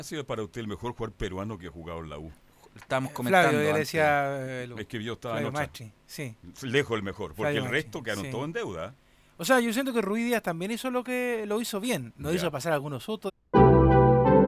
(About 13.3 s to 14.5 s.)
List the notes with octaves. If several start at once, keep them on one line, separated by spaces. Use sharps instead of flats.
C2 C3 F#3 A3 E4 G4 B4
G4 B4
D3 G3 C4 A4 C5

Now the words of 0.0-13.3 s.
sido para usted el mejor jugador peruano que ha jugado en la U? Estamos comentando Flavio, yo le antes. decía, eh, es que yo estaba en otra. Sí. Lejos el mejor, porque Flavio el resto quedaron sí. todos en deuda. O sea, yo siento que Ruiz Díaz también hizo lo que lo hizo bien. No Ya. hizo pasar algunos sustos.